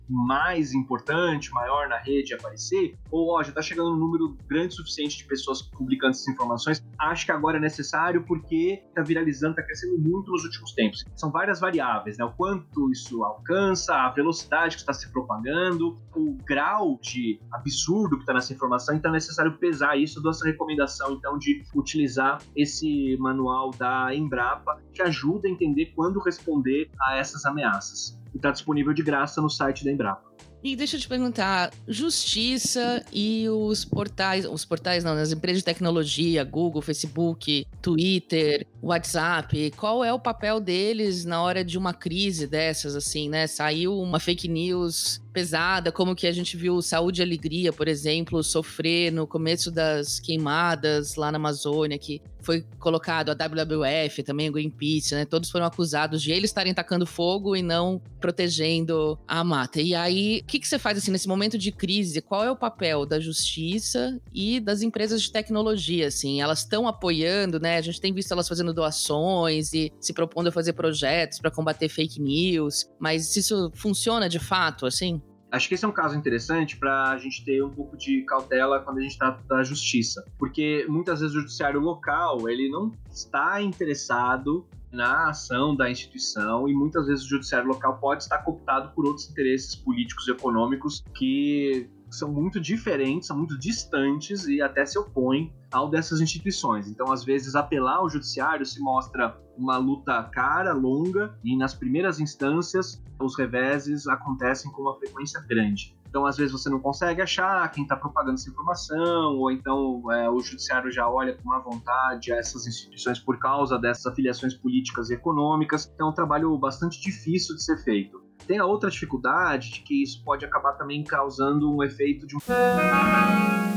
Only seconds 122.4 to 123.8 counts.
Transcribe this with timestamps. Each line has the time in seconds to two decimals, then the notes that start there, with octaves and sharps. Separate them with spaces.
122.49 F#3 A#3 B3
122.72 F3 D#4
122.83 F#3
122.91 G#3 C#4
123.02 F#3 A#3 D#4
123.14 C#4
123.19 G#3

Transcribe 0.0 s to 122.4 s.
mais importante, maior na rede aparecer, ou ó, já está chegando um número grande suficiente de pessoas publicando essas informações, acho que agora é necessário porque está viralizando, está crescendo muito nos últimos tempos. São várias variáveis, né? O quanto isso alcança, a velocidade que está se propagando, o grau de absurdo que está nessa informação, então é necessário pesar isso. Dou essa recomendação, então, de utilizar esse manual da Embrapa que ajuda a entender quando responder a essas ameaças. E está disponível de graça no site da Embrapa. E deixa eu te perguntar, justiça e os portais, os portais não, as empresas de tecnologia, Google, Facebook, Twitter, WhatsApp, qual é o papel deles na hora de uma crise dessas, assim, né? Saiu uma fake news pesada, como que a gente viu Saúde e Alegria, por exemplo, sofrer no começo das queimadas lá na Amazônia, que foi colocado a WWF, também o Greenpeace, né? Todos foram acusados de eles estarem tacando fogo e não protegendo a mata. E aí, o que, que você faz assim nesse momento de crise? Qual é o papel da justiça e das empresas de tecnologia? Assim, elas estão apoiando, né? A gente tem visto elas fazendo doações e se propondo a fazer projetos para combater fake news, mas isso funciona de fato, assim? Acho que esse é um caso interessante para a gente ter um pouco de cautela quando a gente está da justiça, porque muitas vezes o judiciário local ele não está interessado na ação da instituição e muitas vezes o judiciário local pode estar cooptado por outros interesses políticos e econômicos que são muito diferentes, são muito distantes e até se opõem ao dessas instituições. Então, às vezes, apelar ao judiciário se mostra uma luta cara, longa, e nas primeiras instâncias, os reveses acontecem com uma frequência grande. Então, às vezes, você não consegue achar quem está propagando essa informação, ou então é, o judiciário já olha com má vontade essas instituições por causa dessas afiliações políticas e econômicas. Então, é um trabalho bastante difícil de ser feito. Tem a outra dificuldade de que isso pode acabar também causando um efeito de um